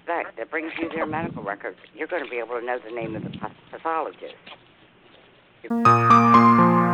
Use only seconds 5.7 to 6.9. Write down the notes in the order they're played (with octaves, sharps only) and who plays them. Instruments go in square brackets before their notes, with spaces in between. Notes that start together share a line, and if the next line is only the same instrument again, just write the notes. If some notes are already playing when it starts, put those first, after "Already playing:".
Already playing: [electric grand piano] A#3
A#2 D#6
A#3 D6
A#2 C6
F3